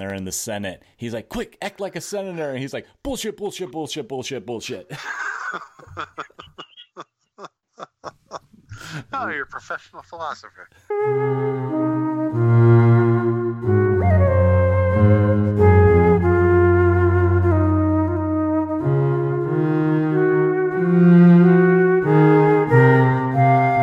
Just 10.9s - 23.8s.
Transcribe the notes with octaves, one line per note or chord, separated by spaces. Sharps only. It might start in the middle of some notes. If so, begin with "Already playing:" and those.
Already playing: G#4
C3
D#4
A#2 F4
G#2 F#4
F#2
F5
D#5
C#5
F#2 C5
G#2
F#2 G#4
F2
F#2 F4
F4
D#4
F4
D#4
D#4
C#3 F4
D#3
F#4
F3
F#4
D#3 G#4
C3 A#4
C3 F5